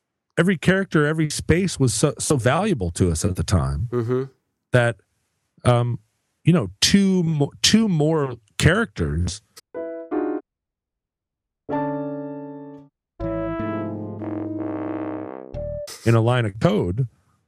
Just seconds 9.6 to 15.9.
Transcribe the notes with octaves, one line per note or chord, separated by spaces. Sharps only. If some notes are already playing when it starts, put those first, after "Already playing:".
E4 B4
D4 D#4 F4 F#4 G#4
D3 C#4 D5 A5
G#1 E3 E4 C#5
G#2 C3 F3 G#3 A3 D#4
F1 D#4 E4
C2
D#1 D5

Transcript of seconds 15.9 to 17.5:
in a line of code